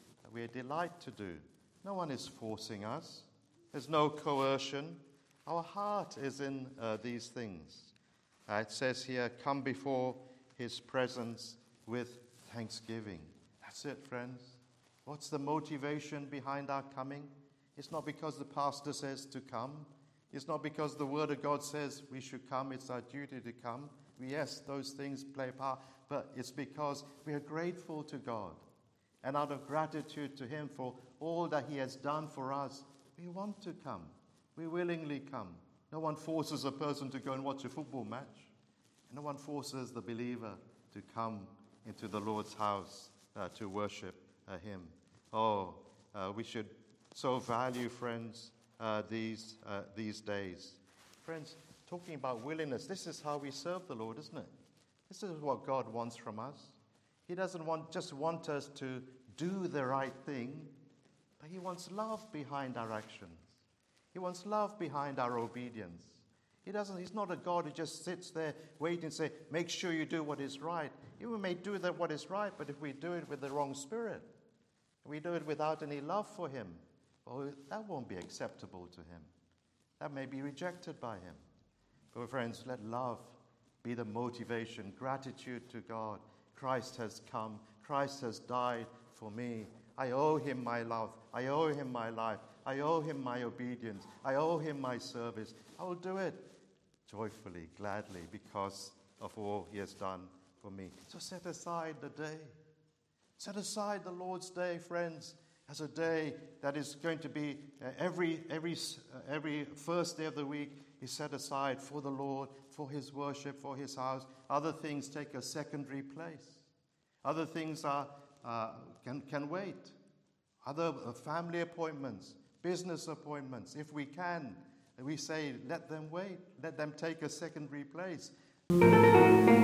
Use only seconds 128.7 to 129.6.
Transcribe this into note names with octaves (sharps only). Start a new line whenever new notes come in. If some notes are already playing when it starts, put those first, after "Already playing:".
Already playing: F3
A2 A#4
A4
A#4
A2 F#4
A#3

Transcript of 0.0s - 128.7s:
that we're delight to do. No one is forcing us, there's no coercion. Our heart is in uh, these things. Uh, it says here, come before his presence with thanksgiving. That's it, friends. What's the motivation behind our coming? It's not because the pastor says to come. It's not because the Word of God says we should come. It's our duty to come. Yes, those things play a part, but it's because we are grateful to God. And out of gratitude to Him for all that He has done for us, we want to come. We willingly come. No one forces a person to go and watch a football match. No one forces the believer to come into the Lord's house uh, to worship Him. Oh, uh, we should so value, friends, uh, these, uh, these days. Friends, talking about willingness, this is how we serve the Lord, isn't it? This is what God wants from us. He doesn't want, just want us to do the right thing, but He wants love behind our actions. He wants love behind our obedience. He doesn't, he's not a God who just sits there waiting and say, make sure you do what is right. We may do that what is right, but if we do it with the wrong spirit, we do it without any love for him, well, that won't be acceptable to him. That may be rejected by him. But friends, let love be the motivation, gratitude to God. Christ has come, Christ has died for me. I owe him my love, I owe him my life, I owe him my obedience, I owe him my service. I will do it joyfully, gladly, because of all he has done for me. So set aside the day. Set aside the Lord's day, friends, as a day that is going to be uh, every, every, uh, every first day of the week is set aside for the Lord, for his worship, for his house. Other things take a secondary place. Other things are, uh, can, can wait. Other uh, family appointments, business appointments, if we can, we say, let them wait, let them take a secondary place.